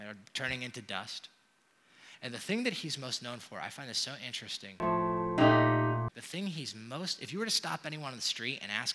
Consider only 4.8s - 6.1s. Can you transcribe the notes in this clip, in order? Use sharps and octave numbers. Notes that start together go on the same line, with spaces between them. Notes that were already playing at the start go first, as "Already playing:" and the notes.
Already playing: A2 F3 A3
A#2 A3 D#4 G4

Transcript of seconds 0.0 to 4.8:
They're turning into dust. And the thing that he's most known for, I find this so interesting.